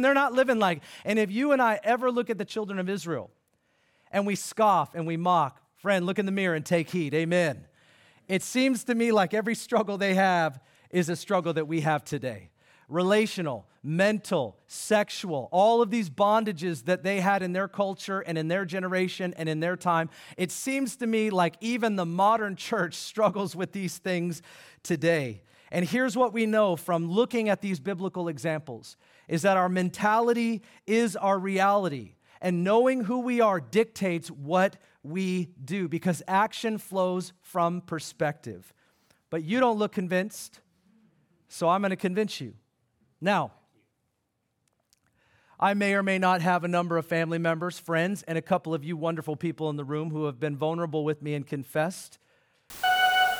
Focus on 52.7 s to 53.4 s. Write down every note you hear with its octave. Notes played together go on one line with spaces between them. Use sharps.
F#5